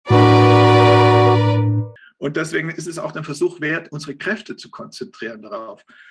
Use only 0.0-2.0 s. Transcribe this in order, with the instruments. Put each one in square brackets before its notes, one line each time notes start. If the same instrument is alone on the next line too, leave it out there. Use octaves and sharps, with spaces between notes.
[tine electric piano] A2 D4 [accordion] F#4 [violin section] A#4 B4 D5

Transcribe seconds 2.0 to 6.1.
Und deswegen ist es auch der Versuch wert, unsere Kräfte zu konzentrieren darauf.